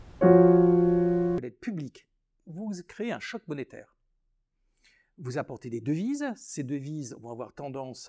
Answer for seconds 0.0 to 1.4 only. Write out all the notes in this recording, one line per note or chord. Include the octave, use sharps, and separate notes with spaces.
F3 F#4 C#5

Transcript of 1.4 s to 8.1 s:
l'aide publique, vous créez un choc monétaire. Vous apportez des devises, ces devises vont avoir tendance